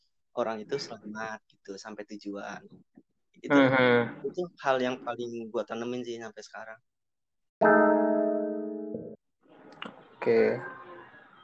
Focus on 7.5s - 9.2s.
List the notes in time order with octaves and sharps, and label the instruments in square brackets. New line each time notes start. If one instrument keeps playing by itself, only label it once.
[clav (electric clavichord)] G#3 A3 D#4 G#4